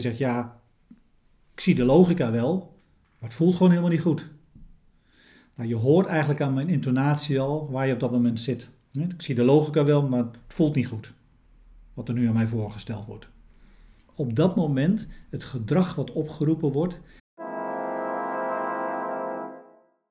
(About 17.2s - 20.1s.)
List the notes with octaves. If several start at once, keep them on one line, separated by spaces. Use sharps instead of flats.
E3 F3 G#3 A#3 C4 E4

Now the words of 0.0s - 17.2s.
zegt: Ja, ik zie de logica wel, maar het voelt gewoon helemaal niet goed. Nou, je hoort eigenlijk aan mijn intonatie al waar je op dat moment zit. Ik zie de logica wel, maar het voelt niet goed. Wat er nu aan mij voorgesteld wordt. Op dat moment, het gedrag wat opgeroepen wordt,